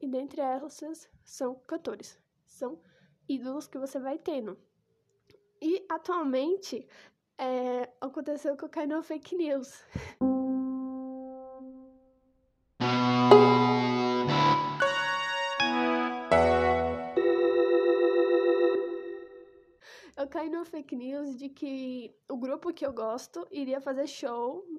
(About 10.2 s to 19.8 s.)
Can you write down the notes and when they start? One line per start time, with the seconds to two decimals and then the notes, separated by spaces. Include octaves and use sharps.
10.21 C4
12.80 B2
13.31 G#4
14.28 D2 E4
14.80 C#5 A#5 F#6
15.60 B3 E4 G#5
16.32 E2 F#4 E5 F#5
17.16 F4 G4 B4 E6 A#6